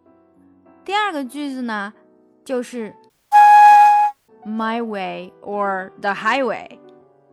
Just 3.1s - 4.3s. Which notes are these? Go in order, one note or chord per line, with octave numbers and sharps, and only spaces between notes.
G#5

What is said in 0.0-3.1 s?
第二个句子呢，就是